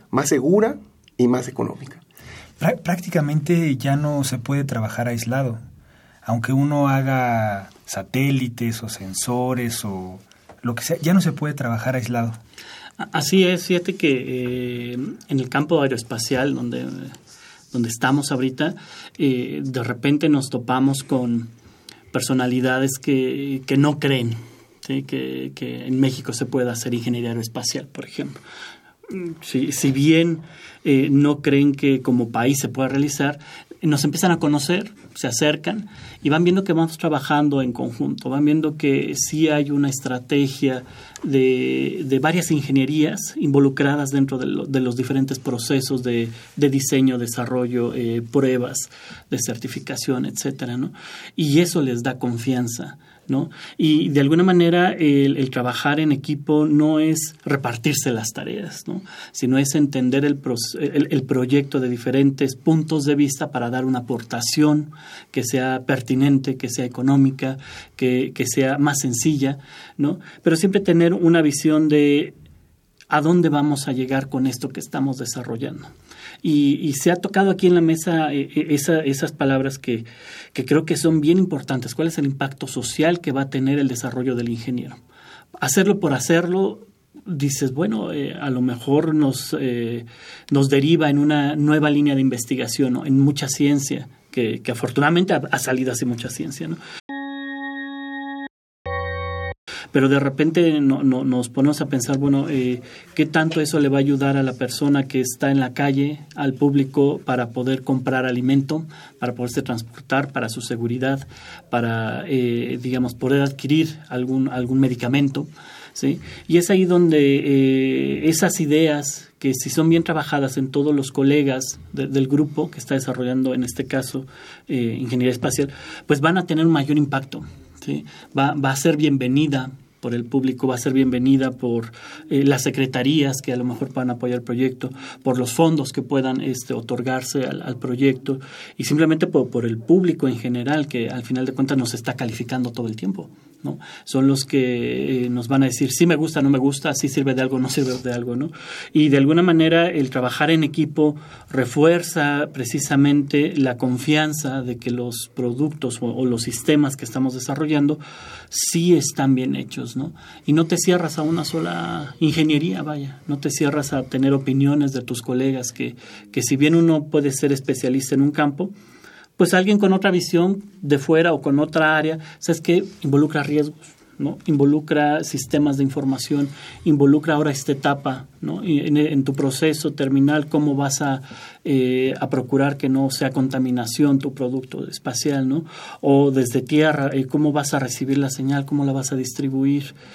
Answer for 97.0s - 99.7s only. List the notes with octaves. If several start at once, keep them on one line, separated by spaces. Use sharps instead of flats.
C#4 G#5 A#6
F2 B4 C#5 G5 C#6 A#6